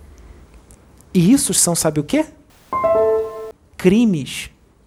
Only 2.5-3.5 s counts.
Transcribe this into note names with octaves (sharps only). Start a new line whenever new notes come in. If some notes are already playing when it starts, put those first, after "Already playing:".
C6
E5
A4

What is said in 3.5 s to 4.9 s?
Crimes.